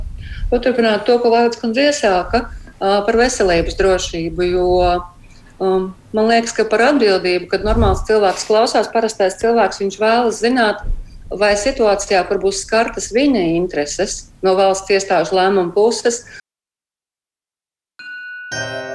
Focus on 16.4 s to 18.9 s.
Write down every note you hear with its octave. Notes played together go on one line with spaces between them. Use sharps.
F#6 D#7 F7
C3 C#5 D#5 E5 G5 A#6